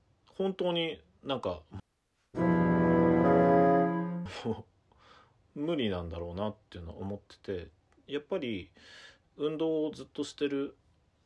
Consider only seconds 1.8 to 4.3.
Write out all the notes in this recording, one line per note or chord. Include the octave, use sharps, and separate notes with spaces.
E2 G2 B2 F3 E4
C#3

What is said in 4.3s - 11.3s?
もう無理なんだろうなっていうのは思っててやっぱり運動をずっとしてる